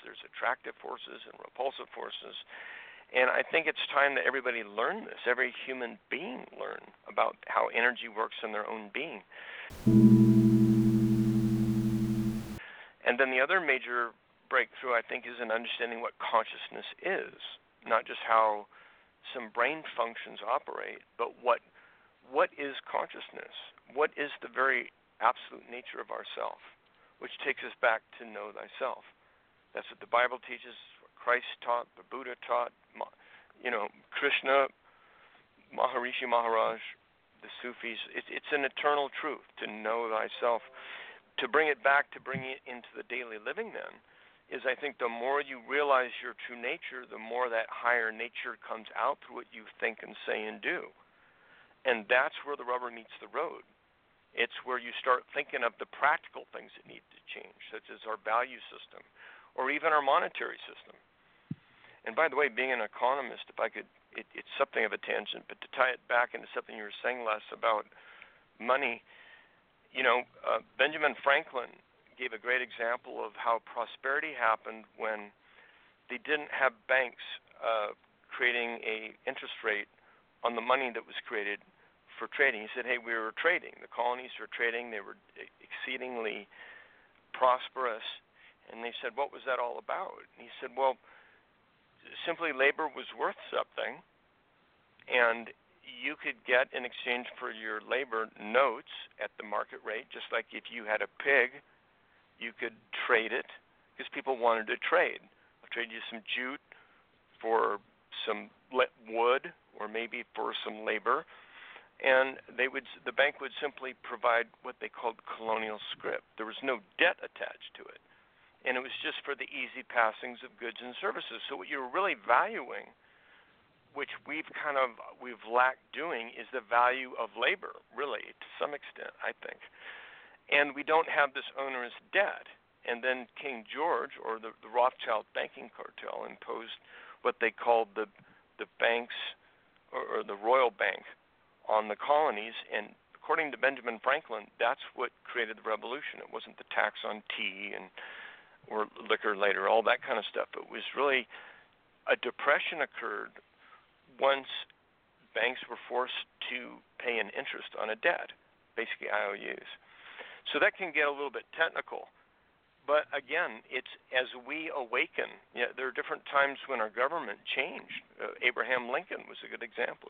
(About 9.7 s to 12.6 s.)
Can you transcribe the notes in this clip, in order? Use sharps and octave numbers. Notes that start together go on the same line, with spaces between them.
B2 G#3 A3 E4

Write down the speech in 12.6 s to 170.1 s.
And then the other major breakthrough, I think, is in understanding what consciousness is, not just how some brain functions operate, but what what is consciousness? What is the very absolute nature of ourself? which takes us back to know thyself. That's what the Bible teaches, what Christ taught, the Buddha taught, you know, Krishna, Maharishi Maharaj, the Sufis. It's, it's an eternal truth to know thyself. To bring it back, to bring it into the daily living, then, is I think the more you realize your true nature, the more that higher nature comes out through what you think and say and do. And that's where the rubber meets the road. It's where you start thinking of the practical things that need to change, such as our value system or even our monetary system. And by the way, being an economist, if I could, it, it's something of a tangent, but to tie it back into something you were saying, Les, about money, you know, uh, Benjamin Franklin gave a great example of how prosperity happened when they didn't have banks uh, creating a interest rate on the money that was created for trading. He said, "Hey, we were trading. The colonies were trading. They were exceedingly prosperous." And they said, "What was that all about?" And he said, "Well, simply labor was worth something, and you could get in exchange for your labor notes at the market rate, just like if you had a pig, you could trade it because people wanted to trade. I'll trade you some jute for some wood or maybe for some labor and they would the bank would simply provide what they called colonial scrip. There was no debt attached to it, and it was just for the easy passings of goods and services. So what you're really valuing, which we've kind of we've lacked doing, is the value of labor, really to some extent, I think. And we don't have this onerous debt. And then King George or the, the Rothschild banking cartel imposed what they called the the banks or, or the royal bank on the colonies, and according to Benjamin Franklin, that's what created the revolution. It wasn't the tax on tea and or liquor later, all that kind of stuff. It was really a depression occurred once banks were forced to pay an interest on a debt, basically IOUs. So that can get a little bit technical. But again, it's as we awaken. You know, there are different times when our government changed. Uh, Abraham Lincoln was a good example.